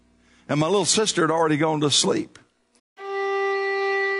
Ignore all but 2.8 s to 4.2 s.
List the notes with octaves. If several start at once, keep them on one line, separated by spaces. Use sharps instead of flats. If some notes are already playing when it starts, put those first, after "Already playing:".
G4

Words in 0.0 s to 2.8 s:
And my little sister had already gone to sleep.